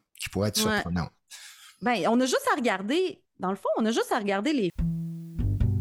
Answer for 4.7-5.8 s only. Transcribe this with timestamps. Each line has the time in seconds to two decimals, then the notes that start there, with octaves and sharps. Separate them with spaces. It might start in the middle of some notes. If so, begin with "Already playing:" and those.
4.79 E3
5.39 G1 F#3
5.60 G2 B2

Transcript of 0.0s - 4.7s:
qui pourraient être Ouais. surprenantes. Ben, on a juste à regarder, dans le fond, on a juste à regarder les